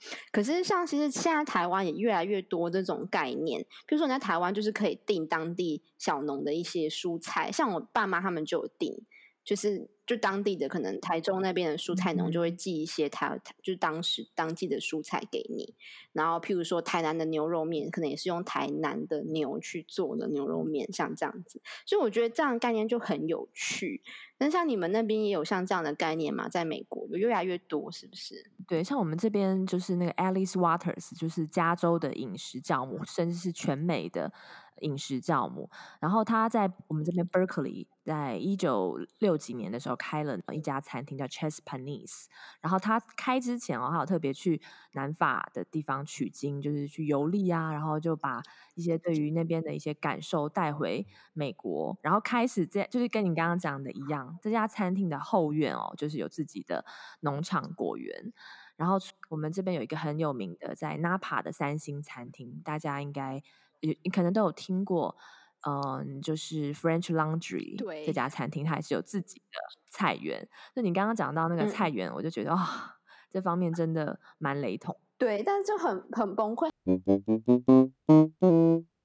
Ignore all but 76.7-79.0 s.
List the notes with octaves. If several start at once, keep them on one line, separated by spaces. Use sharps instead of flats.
F#2
G2
A2
B2
C3
D#3
F#3
E3